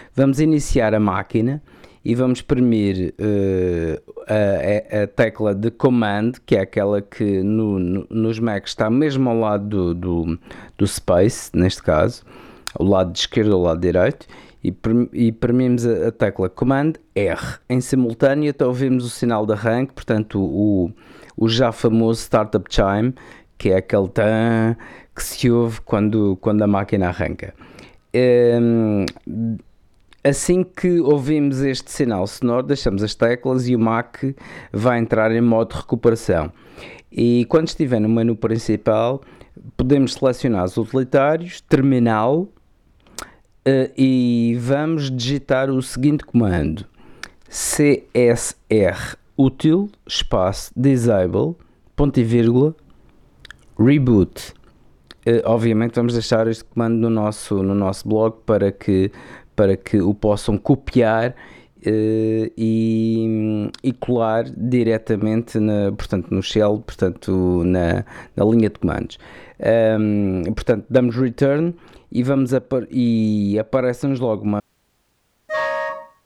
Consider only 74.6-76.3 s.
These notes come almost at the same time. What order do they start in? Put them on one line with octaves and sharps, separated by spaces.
D#5 C#5 A#5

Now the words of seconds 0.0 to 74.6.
vamos iniciar a máquina e vamos exprimir uh, a, a, tecla de Command, que é aquela que no, no, nos Macs está mesmo ao lado do, do, do Space, neste caso, ao lado esquerdo ao lado direito, e, premimos a, tecla Command R. Em simultâneo, até ouvimos o sinal de arranque, portanto, o, o já famoso Startup Chime, que é aquele tan que se ouve quando, quando a máquina arranca. Um, ehm, Assim que ouvimos este sinal sonoro, deixamos as teclas e o Mac vai entrar em modo recuperação. E quando estiver no menu principal, podemos selecionar os utilitários, terminal, uh, e vamos digitar o seguinte comando: CSR útil, espaço, disable, ponto e vírgula, reboot. Uh, obviamente vamos deixar este comando no nosso, no nosso blog para que para que o possam copiar e, e, colar diretamente na, portanto, no shell, portanto, na, na linha de comandos. Um, portanto, damos return e, vamos e aparece-nos logo uma